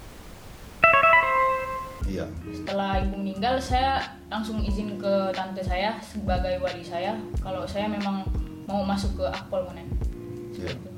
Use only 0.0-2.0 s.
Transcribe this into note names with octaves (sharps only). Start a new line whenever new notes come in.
E5
C#5
E5
B5
C5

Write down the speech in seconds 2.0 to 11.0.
iya Setelah ibu meninggal, saya langsung izin ke tante saya sebagai wali saya kalau saya memang mau masuk ke akpol Wonan. iya